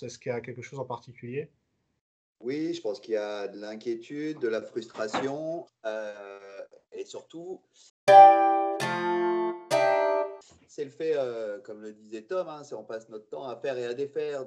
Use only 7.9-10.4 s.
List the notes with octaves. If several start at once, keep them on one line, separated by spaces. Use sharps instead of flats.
E4 G4 D5 G5
F3 A3 F4
D4 D#4 G4 E5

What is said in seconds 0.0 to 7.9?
Est-ce qu'il y a quelque chose en particulier? Oui, je pense qu'il y a de l'inquiétude, de la frustration, euh, et surtout,